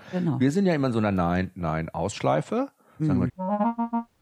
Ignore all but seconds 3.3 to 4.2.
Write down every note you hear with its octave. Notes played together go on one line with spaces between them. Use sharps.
F#3
G#3
G#3
A#3
A#3
A#3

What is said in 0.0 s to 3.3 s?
Genau. Wir sind ja immer in so einer Nein, Sagen wir hm.